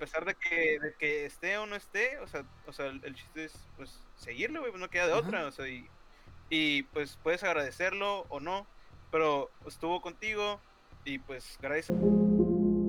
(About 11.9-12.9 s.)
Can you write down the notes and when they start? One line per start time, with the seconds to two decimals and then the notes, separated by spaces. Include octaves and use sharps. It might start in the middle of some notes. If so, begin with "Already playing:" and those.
Already playing: F3 G#3 C5
12.02 G#3 G#4
12.39 G#3 F4